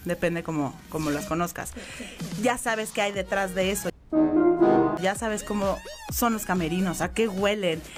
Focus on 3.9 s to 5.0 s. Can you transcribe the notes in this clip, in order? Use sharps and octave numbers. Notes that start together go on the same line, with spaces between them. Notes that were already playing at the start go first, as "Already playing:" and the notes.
E2 D#4
F4
C3 D#3 G#3 B3 E4